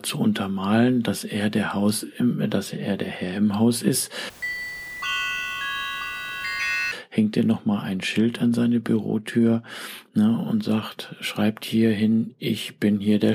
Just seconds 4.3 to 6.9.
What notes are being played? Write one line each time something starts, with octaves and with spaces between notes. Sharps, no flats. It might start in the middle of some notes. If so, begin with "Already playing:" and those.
B6
C#6 D6 F#6 E7 F7 G7
G#6
D6
A#6 C7
F#6 A#6 C7 C#7 D#7 E7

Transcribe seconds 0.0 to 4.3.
zu untermalen, dass er der Haus, im, dass er der Herr im Haus ist,